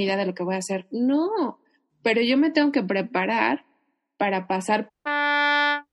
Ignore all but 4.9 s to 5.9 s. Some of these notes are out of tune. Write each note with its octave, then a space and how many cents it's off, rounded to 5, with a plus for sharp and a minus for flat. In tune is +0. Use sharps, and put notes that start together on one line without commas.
D4 -15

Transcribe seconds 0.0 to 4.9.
idea de lo que voy a hacer. No, pero yo me tengo que preparar para pasar